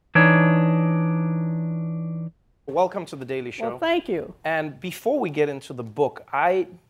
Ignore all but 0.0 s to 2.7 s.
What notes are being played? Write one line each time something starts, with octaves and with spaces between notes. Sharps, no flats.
E3 D4 D#4 C#5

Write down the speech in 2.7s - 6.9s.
Welcome to the Daily Show. Well, thank you. And before we get into the book, I